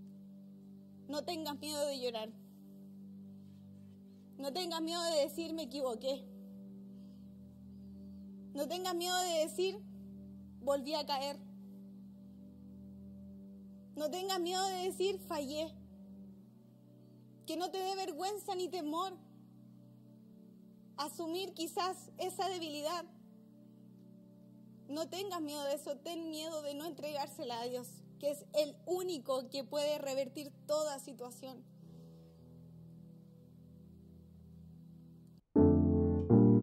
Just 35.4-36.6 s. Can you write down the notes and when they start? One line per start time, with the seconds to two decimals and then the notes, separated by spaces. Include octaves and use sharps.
35.56 F2 D3 A3 D4
36.30 A#2 G3 D4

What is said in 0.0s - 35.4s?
No tengas miedo de llorar. No tengas miedo de decir me equivoqué. No tengas miedo de decir volví a caer. No tengas miedo de decir fallé. Que no te dé vergüenza ni temor. Asumir quizás esa debilidad. No tengas miedo de eso, ten miedo de no entregársela a Dios, que es el único que puede revertir toda situación.